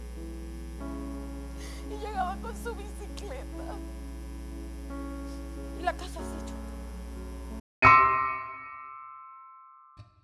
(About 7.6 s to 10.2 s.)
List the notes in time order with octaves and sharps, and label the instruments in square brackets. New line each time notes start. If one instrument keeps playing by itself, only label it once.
[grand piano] C6 D6 E6 A#6 C#7 D#7